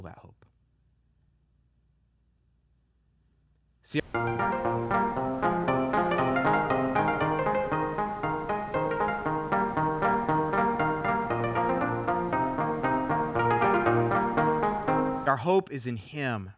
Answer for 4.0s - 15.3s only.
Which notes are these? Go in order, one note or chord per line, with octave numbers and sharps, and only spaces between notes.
A#2 F5
G5
G3 A#3 A#4
C5
A#2
G3 A#3
C3
F3 G#3
C3 D5
F3 G#3
D5
C3 D#5
F5
D#3 G#3
F5
C3 D#5
D#3 G#3 G5
F5
D#3 D5
C5
G#3
C5
D#3 D#5
G#3
D#3 F5
G#3 D#5
D#3 C5
A#4
G#3
F5
D#3
G3 A#3
D#3
G3 A#3
D#3
G3 A#3
D#3 F5
G3 A#3 F5
A#2 D#5
D5
F3 A#3 A#4
C4
A#2 D4
F3 A#3
C3 D#4
D#3 A#3
C3 D#4
D#3 A#3
A#2 A#4
G#4
G3 A#3 G4
F4
A#2 D#4
G3 A#3
D#3 A#3
G#3
D#3 C4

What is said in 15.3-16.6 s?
our hope is in Him.